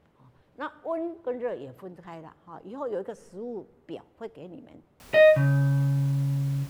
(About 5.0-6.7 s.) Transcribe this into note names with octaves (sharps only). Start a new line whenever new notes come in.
D#5
C#3